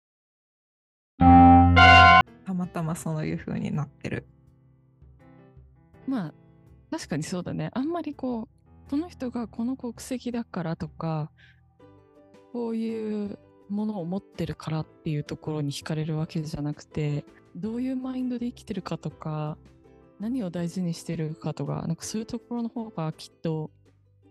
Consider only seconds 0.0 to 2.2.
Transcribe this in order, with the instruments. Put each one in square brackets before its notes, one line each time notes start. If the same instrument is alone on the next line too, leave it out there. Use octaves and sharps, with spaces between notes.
[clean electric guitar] F2 [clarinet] C4
[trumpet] F5 [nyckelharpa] F#5 [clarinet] C6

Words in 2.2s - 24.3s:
たまたまそういう風になってる。まあ確かにそうだね。あんまりこうこの人がこの国籍だからとかこういうものを持ってるからっていうところに惹かれるわけじゃなくてどういうマインドで生きてるかとか何を大事にしてるかとかなんかそういうところの方がきっと